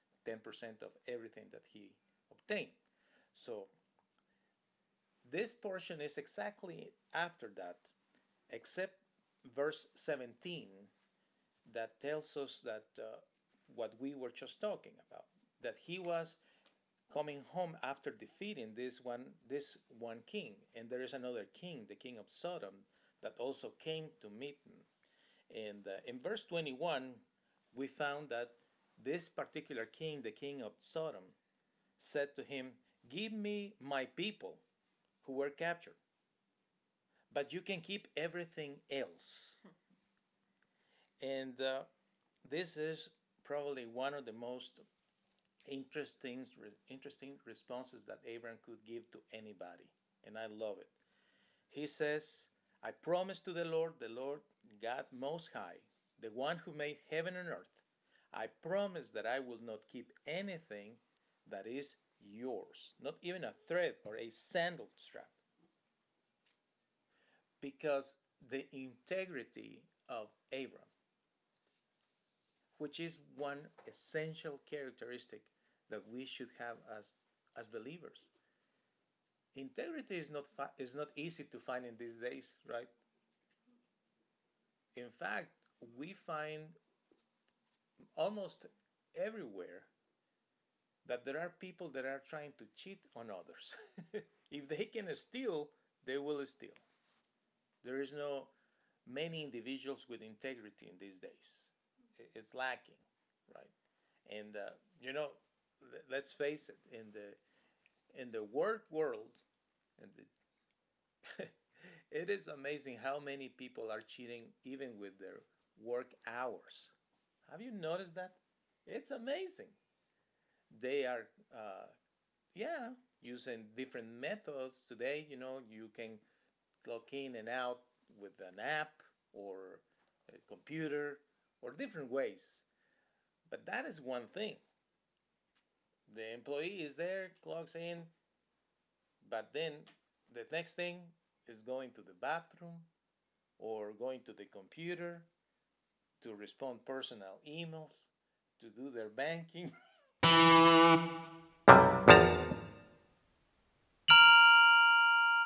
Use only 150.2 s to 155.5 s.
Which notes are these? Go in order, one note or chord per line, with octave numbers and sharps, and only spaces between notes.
E3
B1 F#2 C3 G3
G#1 E2 F3 A5 A#5
A#5 F6 D7 F7 F#7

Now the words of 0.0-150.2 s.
10% of everything that he obtained. So this portion is exactly after that, except verse 17 that tells us that uh, what we were just talking about that he was coming home after defeating this one this one king and there is another king the king of sodom that also came to meet him and uh, in verse 21 we found that this particular king the king of sodom said to him give me my people who were captured but you can keep everything else and uh, this is probably one of the most interesting interesting responses that Abraham could give to anybody, and I love it. He says, "I promise to the Lord, the Lord God Most High, the one who made heaven and earth, I promise that I will not keep anything that is yours, not even a thread or a sandal strap, because the integrity of Abram." which is one essential characteristic that we should have as as believers. Integrity is not is not easy to find in these days, right? In fact, we find almost everywhere that there are people that are trying to cheat on others. if they can steal, they will steal. There is no many individuals with integrity in these days. It's lacking, right? And uh, you know, let's face it, in the in the work world, and it is amazing how many people are cheating even with their work hours. Have you noticed that? It's amazing. They are, uh, yeah, using different methods today. You know, you can log in and out with an app or a computer or different ways. But that is one thing. The employee is there, clocks in, but then the next thing is going to the bathroom or going to the computer to respond personal emails, to do their banking.